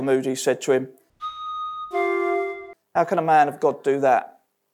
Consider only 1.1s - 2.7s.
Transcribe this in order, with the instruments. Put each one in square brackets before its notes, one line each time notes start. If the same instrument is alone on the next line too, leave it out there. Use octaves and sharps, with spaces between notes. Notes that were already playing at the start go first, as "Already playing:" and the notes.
[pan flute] D#6
[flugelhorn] F4 [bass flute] G4 [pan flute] F5